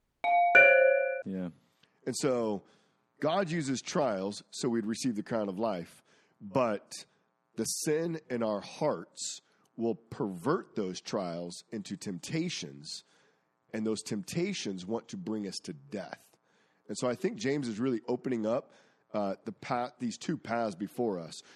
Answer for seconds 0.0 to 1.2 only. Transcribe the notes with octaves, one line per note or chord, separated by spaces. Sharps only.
F5
C5 C#5 F#6 D7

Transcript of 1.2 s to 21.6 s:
Yeah. And so God uses trials so we'd receive the crown of life. But the sin in our hearts will pervert those trials into temptations, and those temptations want to bring us to death. And so I think James is really opening up uh, the path, these two paths before us.